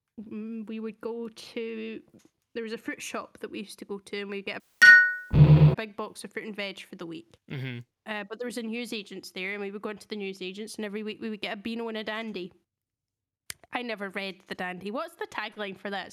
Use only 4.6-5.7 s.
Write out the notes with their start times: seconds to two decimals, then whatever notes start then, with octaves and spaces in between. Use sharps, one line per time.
4.82 F#6 A#6
5.33 E2 D3 D#3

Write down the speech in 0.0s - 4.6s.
Mm, We would go to. There was a fruit shop that we used to go to, and we'd get a